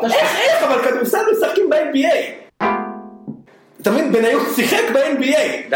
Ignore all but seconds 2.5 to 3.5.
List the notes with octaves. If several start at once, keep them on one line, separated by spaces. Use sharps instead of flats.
G#3 A3 B3 F4 G4